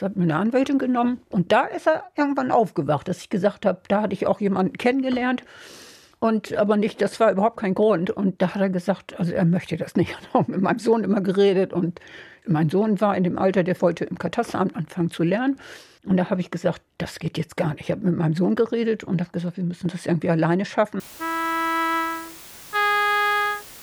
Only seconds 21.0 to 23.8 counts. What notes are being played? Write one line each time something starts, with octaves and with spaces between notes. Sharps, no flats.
E4
G#4